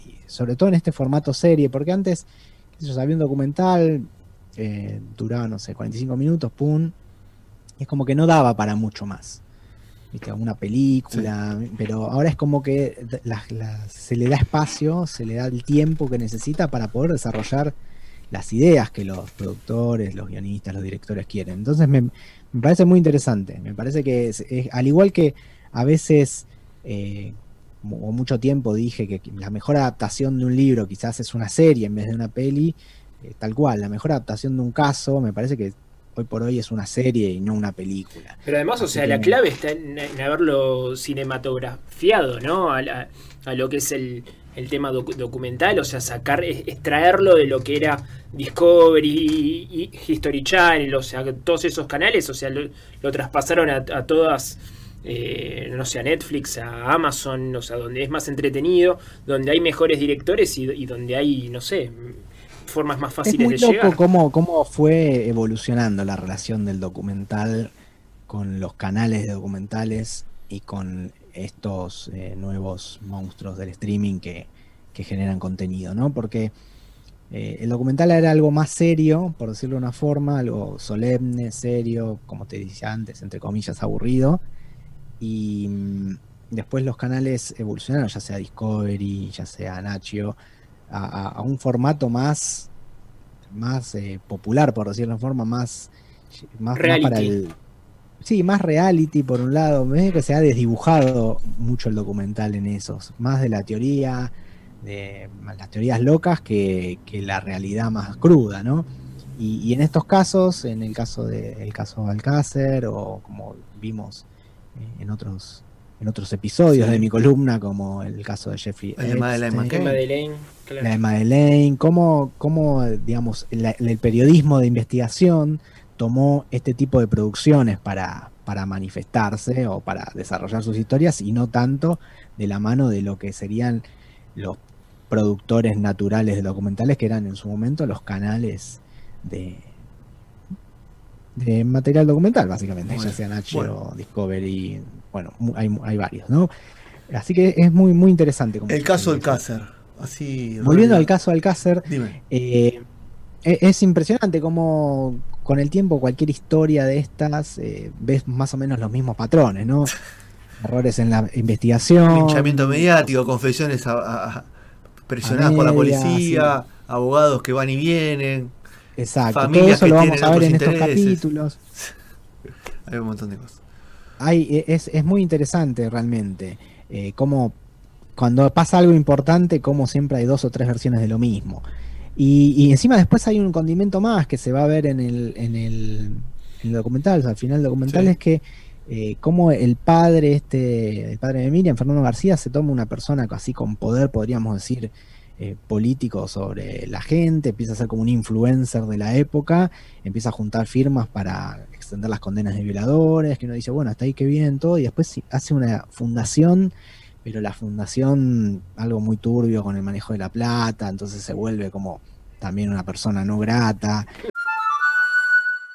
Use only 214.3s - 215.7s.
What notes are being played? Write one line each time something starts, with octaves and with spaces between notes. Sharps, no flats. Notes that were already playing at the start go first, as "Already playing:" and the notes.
F6
A5
E6
D6
F#6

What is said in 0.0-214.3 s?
Y sobre todo en este formato serie, porque antes, qué sé había un documental, eh, duraba, no sé, 45 minutos, pum, y es como que no daba para mucho más. ¿Viste? Una película, pero ahora es como que se le da espacio, se le da el tiempo que necesita para poder desarrollar las ideas que los productores, los guionistas, los directores quieren. Entonces me, parece muy interesante. Me parece que es, al igual que a veces, eh, o mucho tiempo dije que la mejor adaptación de un libro quizás es una serie en vez de una peli, eh, tal cual, la mejor adaptación de un caso me parece que hoy por hoy es una serie y no una película. Pero además, o sea, la clave está en, haberlo cinematografiado, ¿no? A, lo que es el, tema documental, o sea, sacar, extraerlo de lo que era Discovery y, History Channel, o sea, todos esos canales, o sea, lo, traspasaron a todas eh, no sé, a Netflix, a Amazon, o sea, donde es más entretenido, donde hay mejores directores y, donde hay, no sé, formas más fáciles es muy de loco Cómo, cómo fue evolucionando la relación del documental con los canales de documentales y con estos eh, nuevos monstruos del streaming que, generan contenido, ¿no? Porque eh, el documental era algo más serio, por decirlo de una forma, algo solemne, serio, como te decía antes, entre comillas, aburrido y mm, después los canales evolucionaron, ya sea Discovery, ya sea Nacho, a, un formato más, más eh, popular, por decirlo de una forma, más, más, para el. Sí, más reality por un lado, me que se ha desdibujado mucho el documental en esos, más de la teoría, de las teorías locas que, la realidad más cruda, ¿no? Y, en estos casos, en el caso de caso Alcácer, o como vimos eh, en otros en otros episodios de mi columna, como el caso de Jeffrey el de la Madeleine, la de Madeleine, cómo, cómo digamos, el periodismo de investigación tomó este tipo de producciones para, para manifestarse o para desarrollar sus historias y no tanto de la mano de lo que serían los productores naturales de documentales que eran en su momento los canales de, de material documental, básicamente, ya sea Nacho, Discovery, bueno, hay, hay, varios, ¿no? Así que es muy, muy interesante. el caso Alcácer, así. Volviendo al caso Alcácer, eh, e, es impresionante cómo con el tiempo cualquier historia de estas eh, ves más o menos los mismos patrones, ¿no? Errores en la investigación. Linchamiento mediático, confesiones presionadas por la policía, abogados que van y vienen. Exacto, todo eso lo vamos a ver en estos capítulos. Hay un montón de cosas. Hay, es, es muy interesante realmente eh, cómo cuando pasa algo importante, como siempre hay dos o tres versiones de lo mismo. Y, encima después hay un condimento más que se va a ver en el, en el, documental, al final del documental es que eh, como el padre, este, el padre de Miriam, Fernando García, se toma una persona así con poder, podríamos decir, eh, político sobre la gente, empieza a ser como un influencer de la época, empieza a juntar firmas para extender las condenas de violadores, que uno dice, bueno, hasta ahí que bien, todo, y después hace una fundación pero la fundación, algo muy turbio con el manejo de la plata, entonces se vuelve como también una persona no grata,